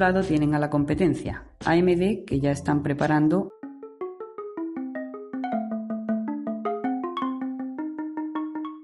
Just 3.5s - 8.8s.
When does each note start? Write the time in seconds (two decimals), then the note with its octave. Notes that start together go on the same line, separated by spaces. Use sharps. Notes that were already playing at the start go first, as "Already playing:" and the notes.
Already playing: A4
3.63 C#4
3.83 A4
4.01 F#4
4.20 A4
4.38 G#4
4.57 E4
4.77 C4
4.95 C4 D#5
5.14 G#4
5.33 C4
5.44 F#5
5.52 A3 F5
5.72 A3
5.90 A3
6.09 A3
6.28 D4
6.47 A3
6.65 G#4 F5
6.84 C4 F#5
7.04 F4
7.17 C#6
7.22 C4 C6
7.42 C4
7.60 C4
7.79 D#4
7.98 D#4
8.17 D#4
8.35 D#4 C#6
8.55 D#4
8.65 C#6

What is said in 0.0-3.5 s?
lado tienen a la competencia, AMD, que ya están preparando